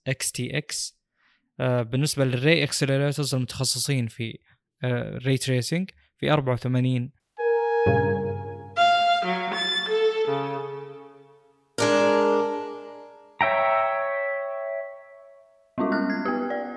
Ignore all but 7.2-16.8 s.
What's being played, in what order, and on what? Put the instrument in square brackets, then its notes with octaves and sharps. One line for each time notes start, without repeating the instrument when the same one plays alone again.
[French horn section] A#4 [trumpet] G#5
[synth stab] G2 A#2 C#3
[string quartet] F5
F#3
A6
A4
C#3
[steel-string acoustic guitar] G#3 D4 A#4
[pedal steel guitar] C#5 E5 G5 A#5
[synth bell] G3 G#3 C#4 F4 F#4
C#4 F6 F#6
G#6
B3 G4
D5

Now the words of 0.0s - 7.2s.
XTX. بالنسبة لل ray accelerators المتخصصين في آه ray tracing في 84